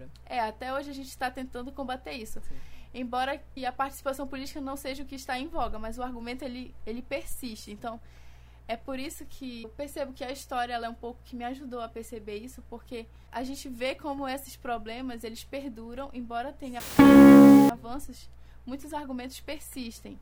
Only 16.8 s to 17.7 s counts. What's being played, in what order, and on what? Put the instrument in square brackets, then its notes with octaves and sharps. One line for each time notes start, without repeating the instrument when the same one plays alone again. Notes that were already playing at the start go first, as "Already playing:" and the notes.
[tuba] C#2 [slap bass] C#4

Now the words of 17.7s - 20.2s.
Sim. avanços muitos argumentos persistem.